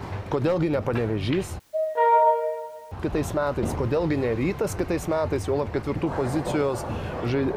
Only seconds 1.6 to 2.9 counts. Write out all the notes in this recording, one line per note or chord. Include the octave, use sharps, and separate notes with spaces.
D#5
A#4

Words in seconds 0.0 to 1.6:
Kodėlgi ne panevežys